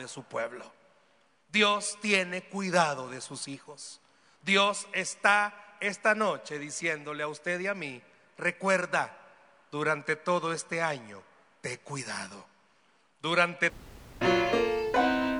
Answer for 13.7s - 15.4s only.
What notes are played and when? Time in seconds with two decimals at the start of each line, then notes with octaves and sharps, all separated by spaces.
14.21 A#2 F#3 F4 B4
14.53 A#3 A4
14.94 C4 D#4 E4 B4 F#5